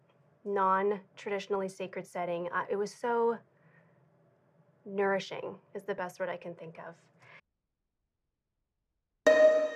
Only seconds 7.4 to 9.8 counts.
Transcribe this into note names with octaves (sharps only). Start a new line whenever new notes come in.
D#5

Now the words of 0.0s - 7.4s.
non-traditionally sacred setting. Uh, it was so nourishing is the best word I can think of.